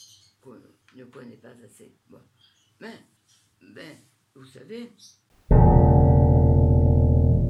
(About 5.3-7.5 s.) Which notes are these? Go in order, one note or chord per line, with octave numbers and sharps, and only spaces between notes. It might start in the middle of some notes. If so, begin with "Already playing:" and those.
E1 A#2 C#3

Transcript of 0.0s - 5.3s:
qu'on ne connaît pas assez. Mais, ben, vous savez,